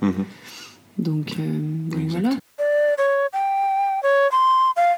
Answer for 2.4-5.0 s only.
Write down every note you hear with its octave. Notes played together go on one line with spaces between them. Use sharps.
D5
C#5
G5
C#5
C6
F5